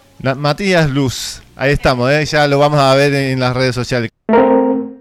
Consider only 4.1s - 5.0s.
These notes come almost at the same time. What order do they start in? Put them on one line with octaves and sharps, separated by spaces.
A3 A#4 C4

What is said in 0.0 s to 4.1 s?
Na- Matías Luz. Ahí estamos, ¿eh? ya lo vamos a ver en las redes sociales.